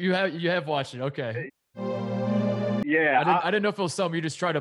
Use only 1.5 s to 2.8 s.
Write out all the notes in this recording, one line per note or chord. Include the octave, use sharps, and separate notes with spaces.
A#2 G3 C5
A#2 G#3 D5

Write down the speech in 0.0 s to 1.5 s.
You have. You have watched it. Okay.